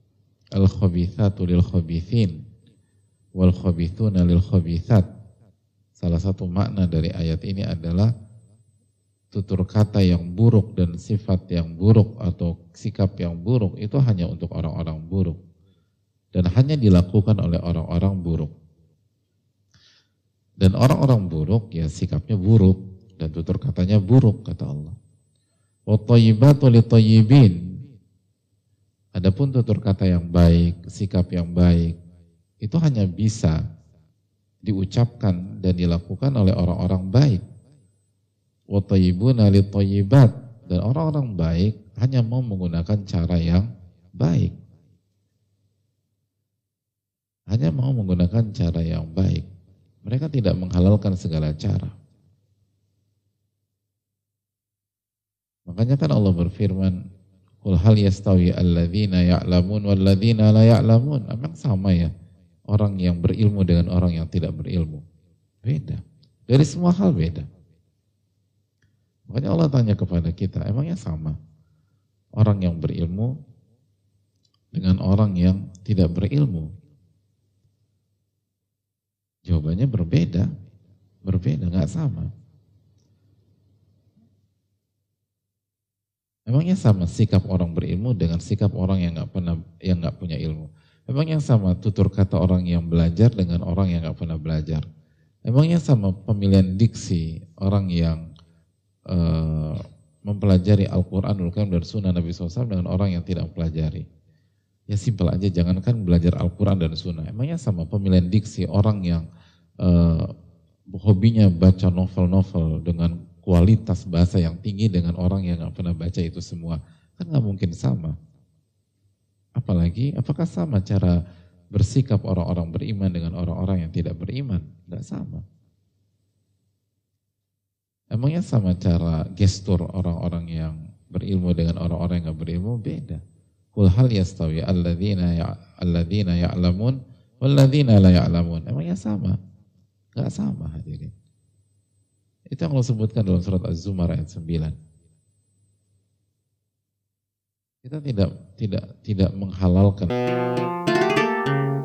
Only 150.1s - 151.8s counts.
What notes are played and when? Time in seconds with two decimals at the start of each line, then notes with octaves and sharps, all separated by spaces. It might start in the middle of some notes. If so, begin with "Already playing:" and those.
Already playing: B2
150.27 F3
150.57 F3
150.87 A3 F4
150.95 F#4
151.01 G4
151.10 G#4
151.16 A#3 G4 A4
151.46 C#3